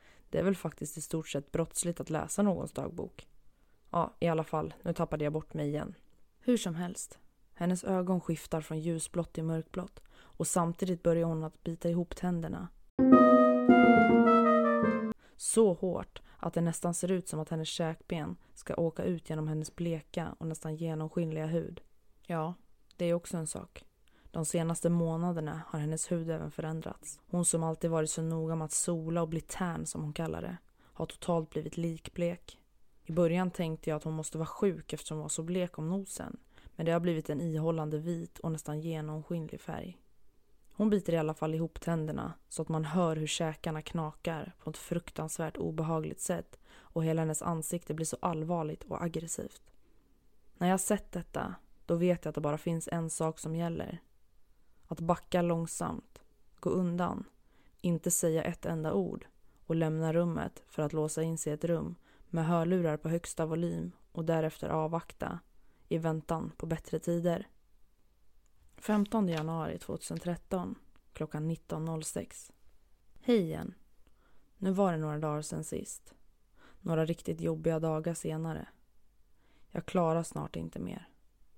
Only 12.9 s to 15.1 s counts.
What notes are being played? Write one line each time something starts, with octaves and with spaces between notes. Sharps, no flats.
C4
B3 D#5
B3 F5
A#3
A3
A#3
E5
D#5
D5
A3 C5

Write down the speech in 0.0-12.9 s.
Det är väl faktiskt i stort sett brottsligt att läsa någons dagbok. Ja, i alla fall, nu tappade jag bort mig igen. Hur som helst, hennes ögon skiftar från ljusblått till mörkblått och samtidigt börjar hon att bita ihop tänderna.